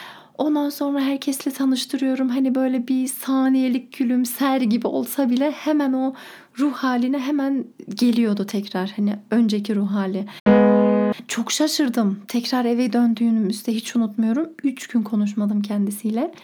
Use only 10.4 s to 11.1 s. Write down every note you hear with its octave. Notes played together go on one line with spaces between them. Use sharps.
G#3 B3